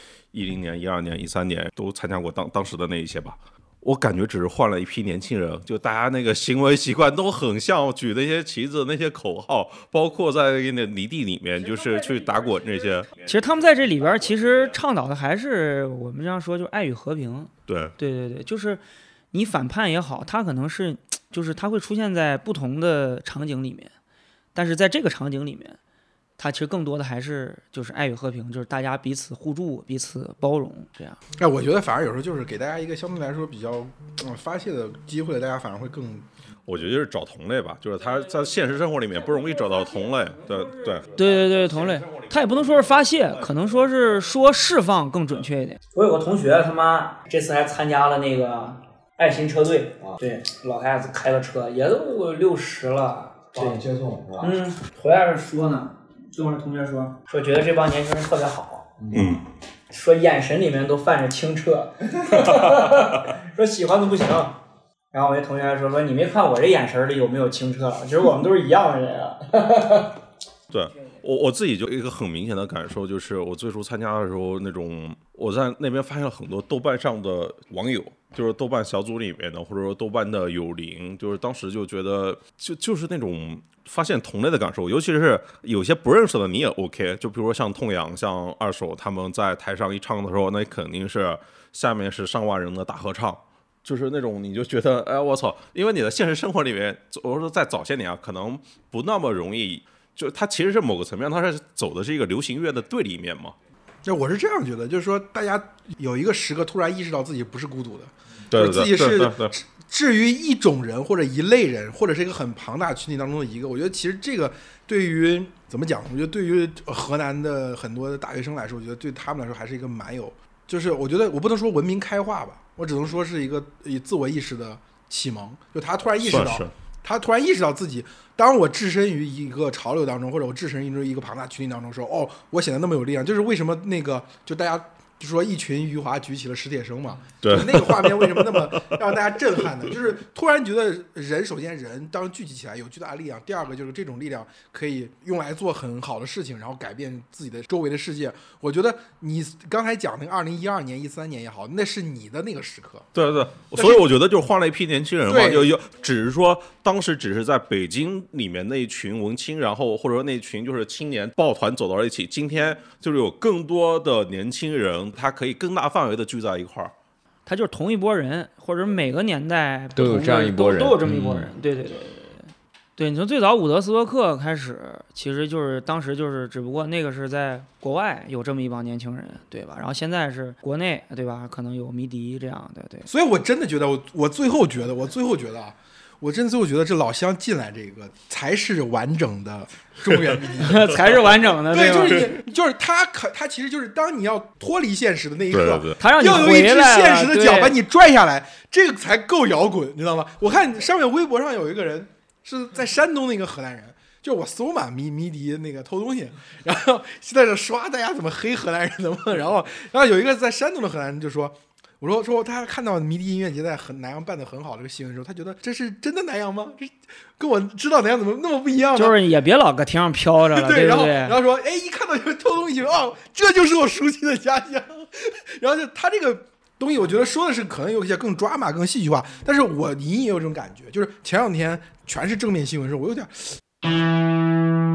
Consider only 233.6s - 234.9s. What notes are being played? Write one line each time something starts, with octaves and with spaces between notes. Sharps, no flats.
E3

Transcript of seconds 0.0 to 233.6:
一零年、一二年、一三年都参加过当当时的那一些吧。我感觉只是换了一批年轻人，就大家那个行为习惯都很像，举那些旗子、那些口号，包括在那泥地里面就是去打滚那些。其实他们在这里边，其实倡导的还是我们这样说，就是爱与和平。对，对对对，就是你反叛也好，它可能是就是它会出现在不同的场景里面，但是在这个场景里面，它其实更多的还是就是爱与和平，就是大家彼此互助、彼此包容这样。哎，我觉得反而有时候就是给大家一个相对来说比较嗯发泄的机会，大家反而会更我觉得就是找同类吧，就是他在现实生活里面不容易找到同类。对对，对对对，同类，他也不能说是发泄，可能说是说释放更准确一点。我有个同学，他妈这次还参加了那个爱心车队啊，对，老太太开了车，也都六十了，帮你接送是吧？嗯，回来说呢，跟我同学说，说觉得这帮年轻人特别好，嗯，说眼神里面都泛着清澈，说喜欢的不行。然后我那同学还说说你没看我这眼神里有没有清澈？其实我们都是一样的人啊。对 我我自己就一个很明显的感受，就是我最初参加的时候，那种我在那边发现了很多豆瓣上的网友，就是豆瓣小组里面的，或者说豆瓣的友邻，就是当时就觉得就就是那种发现同类的感受，尤其是有些不认识的你也 OK，就比如说像痛痒、像二手他们在台上一唱的时候，那肯定是 下面是上万人的大合唱。就是那种你就觉得，哎，我操！因为你的现实生活里面，我说在早些年啊，可能不那么容易，就它其实是某个层面，它是走的是一个流行乐的对立面嘛。那我是这样觉得，就是说大家有一个时刻突然意识到自己不是孤独的，对对自己是至于一种人或者一类人，或者是一个很庞大群体当中的一个，我觉得其实这个对于怎么讲？我觉得对于河南的很多的大学生来说，我觉得对他们来说还是一个蛮有，就是我觉得我不能说文明开化吧，我只能说是一个以自我意识的启蒙。就他突然意识到，他突然意识到自己，当我置身于一个潮流当中，或者我置身于一个庞大群体当中说，哦，我显得那么有力量，就是为什么那个就大家就说一群余华举起了史铁生嘛，对那个画面为什么那么让大家震撼呢？就是突然觉得人，首先人当聚集起来有巨大的力量，第二个就是这种力量可以用来做很好的事情，然后改变自己的周围的世界。我觉得你刚才讲那个二零一二年、一三年也好，那是你的那个时刻。对对，所以我觉得就是换了一批年轻人嘛，对就有只是说当时只是在北京里面那一群文青，然后或者说那群就是青年抱团走到了一起，今天就是有更多的年轻人，他可以更大范围的聚在一块儿。他就是同一拨人，或者每个年代都有不同的这样一波人都都有这么一拨嗯人。对对对对对。对，你从最早伍德斯托克开始，其实就是当时就是，只不过那个是在国外有这么一帮年轻人，对吧？然后现在是国内，对吧？可能有迷笛这样，对对。所以我真的觉得我，我最后觉得，我最后觉得啊，我真的最后觉得这老乡进来这个才是完整的中原迷笛。才是完整的，对，就是你，就是他可他其实就是当你要脱离现实的那一刻，他让你要有一只现实的脚把你拽下来，这个才够摇滚，你知道吗？我看上面微博上有一个人是在山东的一个河南人，就我搜嘛迷迷笛那个偷东西，然后在这刷大家怎么黑河南人怎么，然后然后有一个在山东的河南人就说。我说说，他看到迷笛音乐节在很南阳办的很好这个新闻的时候，他觉得这是真的南阳吗？这跟我知道南阳怎么那么不一样呢？就是也别老搁天上飘着了，对，然后然？后说，哎，一看到有人偷东西，哦，这就是我熟悉的家乡。然后就他这个东西，我觉得说的是可能有一些更抓马、更戏剧化，但是我隐隐也有这种感觉，就是前两天全是正面新闻的时候，我有点